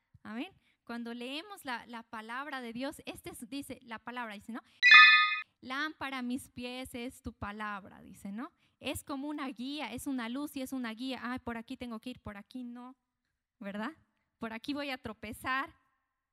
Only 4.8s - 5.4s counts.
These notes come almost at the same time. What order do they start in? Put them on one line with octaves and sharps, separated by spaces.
B6 D#7 C7 A6 D#6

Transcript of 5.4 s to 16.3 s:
Lámpara a mis pies es tu palabra, dice, ¿no? Es como una guía, es una luz y es una guía. Ay, por aquí tengo que ir, por aquí no, ¿verdad? Por aquí voy a tropezar.